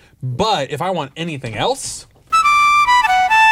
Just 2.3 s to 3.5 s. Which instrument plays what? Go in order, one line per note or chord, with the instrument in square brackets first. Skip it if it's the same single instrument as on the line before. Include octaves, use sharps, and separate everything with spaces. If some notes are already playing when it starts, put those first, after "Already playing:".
[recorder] E6
D6
B5
A5
F#5
A5